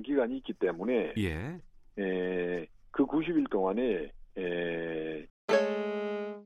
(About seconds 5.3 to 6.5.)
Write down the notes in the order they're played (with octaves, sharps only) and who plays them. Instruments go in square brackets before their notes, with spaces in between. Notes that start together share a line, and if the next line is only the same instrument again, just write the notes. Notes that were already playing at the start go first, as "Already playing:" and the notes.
[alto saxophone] G#3 [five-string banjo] A3 A4 C#5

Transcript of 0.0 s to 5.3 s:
기간이 있기 때문에 예. 에, 그 90일 동안에 에,